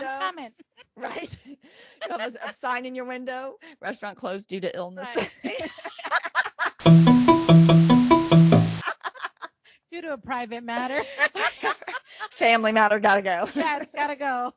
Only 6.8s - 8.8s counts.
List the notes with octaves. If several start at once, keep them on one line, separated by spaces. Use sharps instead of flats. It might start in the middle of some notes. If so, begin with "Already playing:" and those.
E3
B3
E4
E3
E3
B3
E4
E3
A1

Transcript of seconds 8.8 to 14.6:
Due to a private matter. Family matter. Gotta go. yes, gotta go.